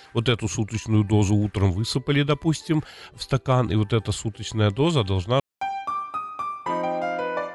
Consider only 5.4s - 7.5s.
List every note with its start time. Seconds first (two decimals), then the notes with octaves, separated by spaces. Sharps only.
5.61 G5
5.87 D6
6.14 D#6
6.39 D6
6.66 F3 C4 D#4 B5
6.83 G5
7.02 F5
7.19 B4
7.37 D5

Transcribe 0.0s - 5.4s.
Вот эту суточную дозу утром высыпали, допустим, в стакан, и вот эта суточная доза должна